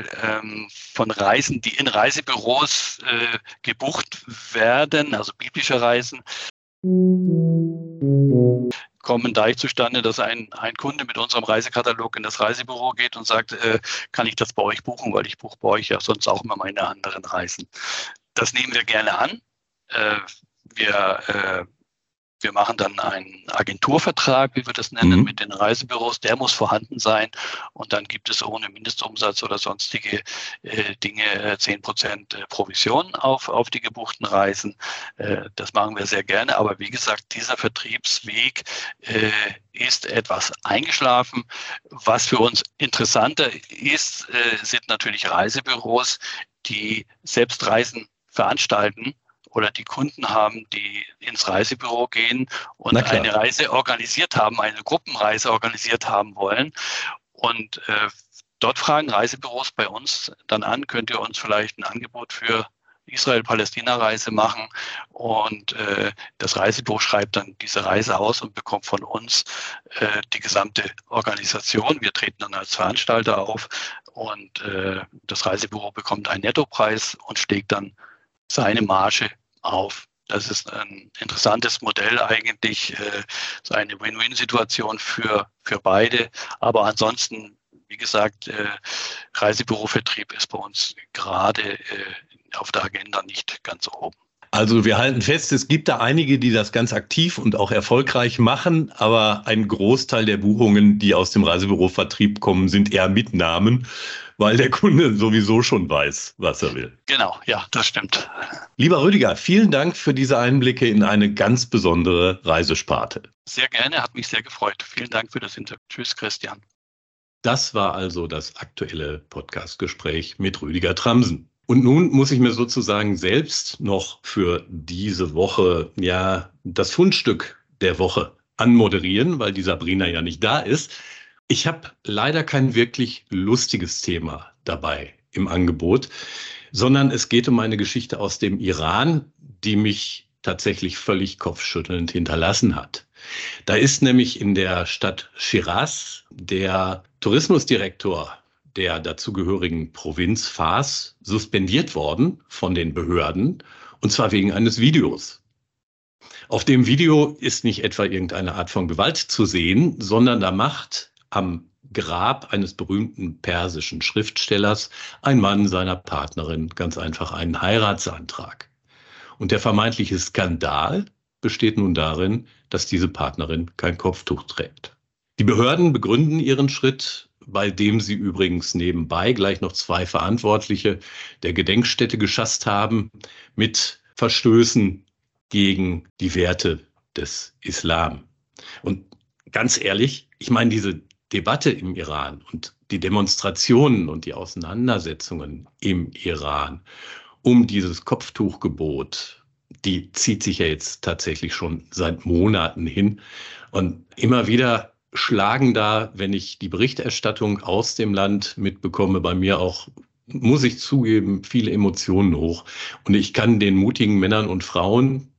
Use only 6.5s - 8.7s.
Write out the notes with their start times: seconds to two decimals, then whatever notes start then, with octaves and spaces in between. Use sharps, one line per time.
6.83 F#3
7.27 E3
8.01 C#3
8.31 B2